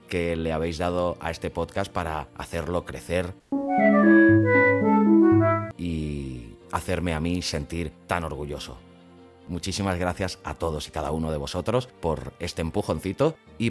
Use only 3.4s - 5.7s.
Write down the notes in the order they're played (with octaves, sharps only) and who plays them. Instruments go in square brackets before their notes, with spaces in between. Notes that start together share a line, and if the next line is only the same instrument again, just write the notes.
[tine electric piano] C#4
[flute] F#5
[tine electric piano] G#3 [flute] E5
[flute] D5
[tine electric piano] E4 [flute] C#5
[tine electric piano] G#2
[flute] B4
[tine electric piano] C#4
[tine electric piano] G#3 [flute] A4
[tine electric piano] E4
[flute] F#4
[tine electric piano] G#2
[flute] E4